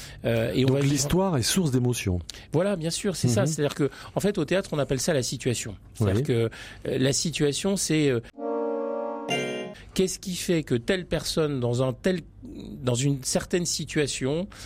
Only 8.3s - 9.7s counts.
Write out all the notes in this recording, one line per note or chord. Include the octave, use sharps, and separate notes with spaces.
A#3 C#4 D4
B1 G#3 F5 G5